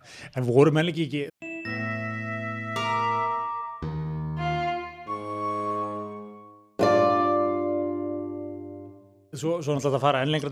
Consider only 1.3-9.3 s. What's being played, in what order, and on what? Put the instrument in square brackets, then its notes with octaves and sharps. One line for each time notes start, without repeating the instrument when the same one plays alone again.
[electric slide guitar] E4 [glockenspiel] E7
[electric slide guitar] A2 B3 [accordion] E5 [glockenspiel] A#6
[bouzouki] A#4 [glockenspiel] D6
[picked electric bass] D#2
[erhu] F4
[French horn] G#2 [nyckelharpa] C#6
[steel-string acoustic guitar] G2 F4 D5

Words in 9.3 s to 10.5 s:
svo, svo náttúrulega að fara enn lengra